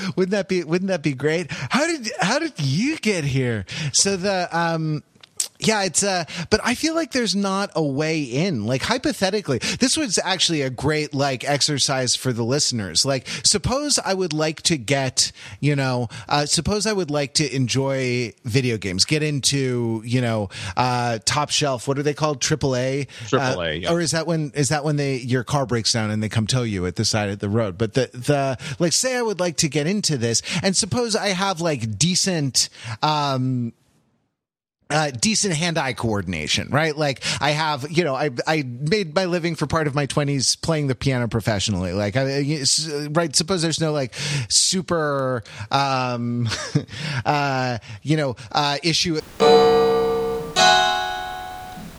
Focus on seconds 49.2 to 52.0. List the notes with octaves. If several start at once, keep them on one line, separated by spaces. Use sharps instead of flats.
C2 D3
F#4 D#5 E5 G#5 B5 C6